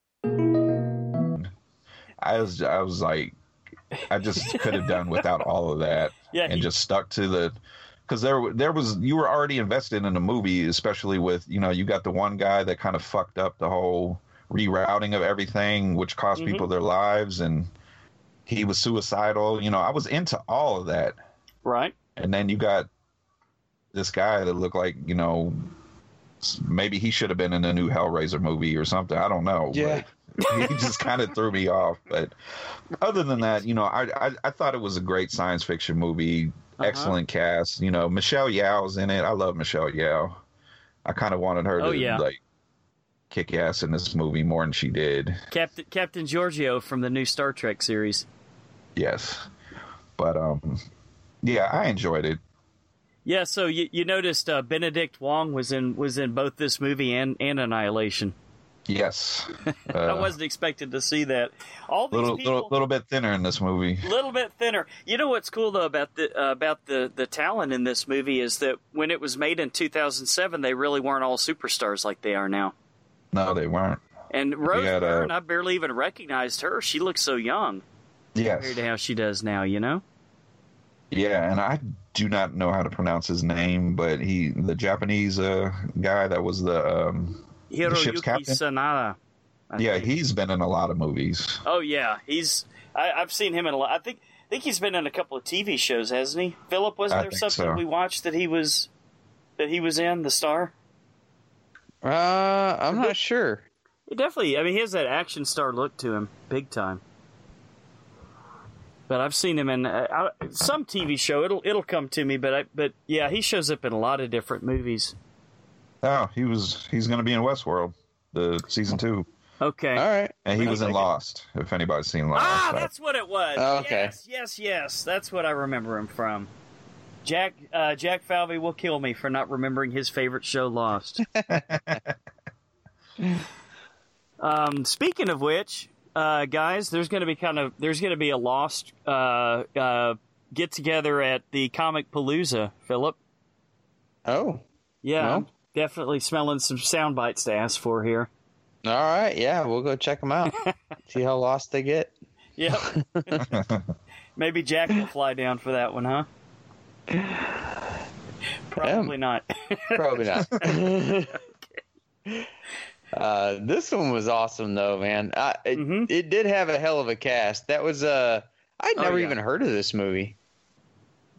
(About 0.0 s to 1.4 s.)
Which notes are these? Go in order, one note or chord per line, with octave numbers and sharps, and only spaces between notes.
B2 A#3 G#4
E4
D#5
B2 A#3
E3 B3 E5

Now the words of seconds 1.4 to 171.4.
and I was I was like, I just could have done without all of that. Yeah, and he- just stuck to the because there there was you were already invested in the movie, especially with you know you got the one guy that kind of fucked up the whole rerouting of everything, which cost Mm-hmm. people their lives, and he was suicidal. You know, I was into all of that, Right? and then you got this guy that looked like you know maybe he should have been in a new Hellraiser movie or something. I don't know. Yeah. but he just kind of threw me off. But other than that, you know, I I, I thought it was a great science fiction movie. Uh-huh. Excellent cast. You know, Michelle Yeoh's in it. I love Michelle Yeoh. I kind of wanted her Oh, to yeah. like kick ass in this movie more than she did. Captain Captain Georgiou from the new Star Trek series. Yes, but um, yeah, I enjoyed it. Yeah, so you, you noticed uh, Benedict Wong was in was in both this movie and, and Annihilation. Yes, I uh, wasn't expected to see that. All these little people, little little bit thinner in this movie. A little bit thinner. You know what's cool though about the uh, about the the talent in this movie is that when it was made in 2007, they really weren't all superstars like they are now. No, they weren't. And Rose had, uh, Byrne, I barely even recognized her. She looks so young compared Yes, to how she does now. You know? yeah, and I do not know how to pronounce his name, but he, the Japanese uh, guy that was the, um, Hiroyuki captain? Sanada. I yeah, think. he's been in a lot of movies. Oh yeah, he's. I, I've seen him in a lot. I think. I think he's been in a couple of TV shows, hasn't he? Philip, wasn't I there something so. we watched that he was that he was in the star? Uh, I'm not sure. He definitely. I mean, he has that action star look to him, big time. but I've seen him in uh, some TV show. It'll it'll come to me, but I, but yeah, he shows up in a lot of different movies. Oh, he was he's going to be in Westworld, the season two, Okay. All right. and he was in Lost. If anybody's seen Lost, Ah, I- that's what it was. Oh, okay. Yes, yes, yes. That's what I remember him from. Jack uh, Jack Falvey will kill me for not remembering his favorite show, Lost. um, speaking of which, uh, guys, there's going to be kind of there's going to be a Lost uh, uh, get together at the Comicpalooza, Philip. Oh. Yeah, Well. Definitely smelling some sound bites to ask for here. All right. Yeah, we'll go check them out. See how lost they get. Yep. Maybe Jack will fly down for that one, huh? Probably not. Probably not. uh, this one was awesome, though, man. I, it, Mhm. it did have a hell of a cast. That was uh, I'd Oh, never yeah. even heard of this movie.